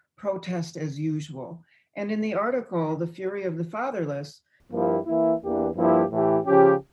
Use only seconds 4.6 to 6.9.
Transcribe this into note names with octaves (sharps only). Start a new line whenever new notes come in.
G2 F3 A#3 E4 G4
E3 A#3 E4
E2 E3 A#3 D4 G4
G2 F3 A#3 E4 G4
A2 E3 A3 E4 G4
C#3 F3 C#4 G4